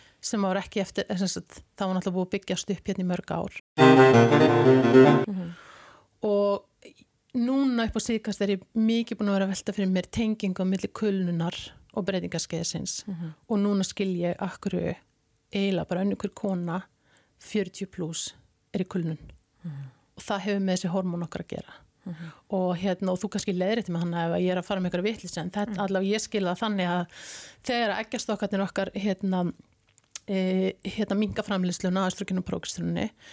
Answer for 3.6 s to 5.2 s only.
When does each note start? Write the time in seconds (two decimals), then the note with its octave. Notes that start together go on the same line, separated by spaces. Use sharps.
3.78 C3 D#3
3.96 C3
4.12 A#2
4.30 A#2 D3
4.38 C3 D#3
4.46 A#2 D3
4.63 C3
4.81 A#2
4.92 C3
5.04 A#2 D3